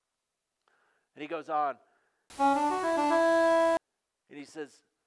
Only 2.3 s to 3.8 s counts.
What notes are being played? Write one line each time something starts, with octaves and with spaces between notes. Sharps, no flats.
C#4
D4
F#4
E4
D4
E4